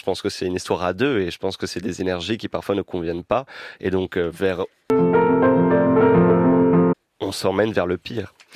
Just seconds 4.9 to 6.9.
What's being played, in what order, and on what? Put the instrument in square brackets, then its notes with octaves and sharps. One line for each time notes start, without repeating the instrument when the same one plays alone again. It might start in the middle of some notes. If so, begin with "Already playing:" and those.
Already playing: [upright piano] C3 A4
F3
A3 A#4
C3
C3 C5
F3
A3 D5
C3
A4
C3 A#4
F3
A3
C3
C3
F3